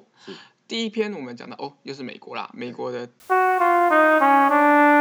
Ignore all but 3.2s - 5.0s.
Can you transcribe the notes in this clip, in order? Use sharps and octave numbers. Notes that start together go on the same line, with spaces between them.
F#4
F4
D#4
C#4
D4